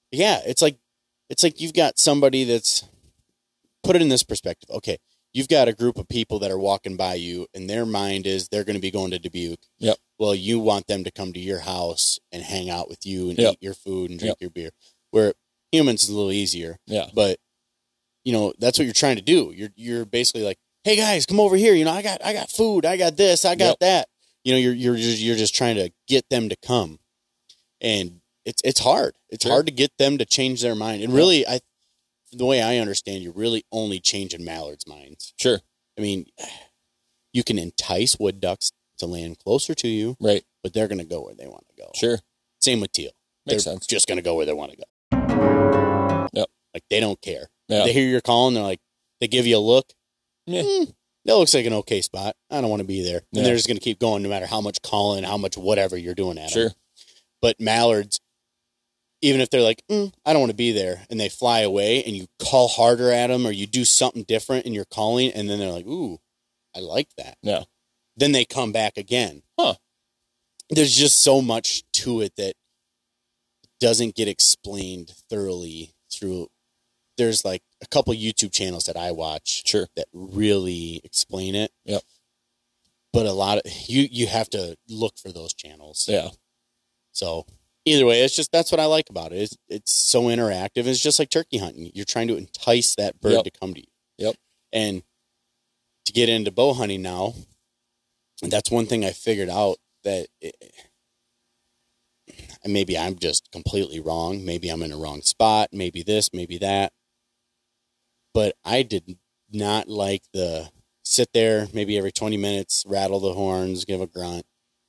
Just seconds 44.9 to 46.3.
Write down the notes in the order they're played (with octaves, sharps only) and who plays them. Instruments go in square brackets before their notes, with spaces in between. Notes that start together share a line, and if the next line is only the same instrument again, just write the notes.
[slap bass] B1 C4
[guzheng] F2 G#2 C#4 [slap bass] A#3
[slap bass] G2 [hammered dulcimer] C#3 G3 E4
[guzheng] F#4 A5 [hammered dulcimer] C5 C#5 B5
[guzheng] E3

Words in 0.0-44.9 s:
yeah, it's like it's like you've got somebody that's put it in this perspective. Okay, you've got a group of people that are walking by you, and their mind is they're going to be going to Dubuque. Yep. Well, you want them to come to your house and hang out with you and Yep. eat your food and drink your beer. Where humans is a little easier, Yeah. but you know that's what you're trying to do. You're you're basically like, hey guys, come over here. You know, I got I got food. I got this. I got Yep. that. You know, you're you're just, you're just trying to get them to come, and it's it's hard. It's Sure. hard to get them to change their mind. And really, I the way I understand, you're really only changing mallards' minds. Sure. I mean, you can entice wood ducks to land closer to you, Right. but they're going to go where they want to go. Sure. Same with teal. Makes they're sense. just going to go where they want to go.